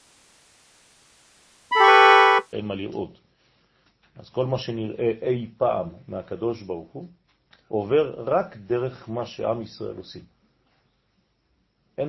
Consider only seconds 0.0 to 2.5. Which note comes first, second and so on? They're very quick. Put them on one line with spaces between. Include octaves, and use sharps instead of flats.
B5 A4 G4 C#6 B4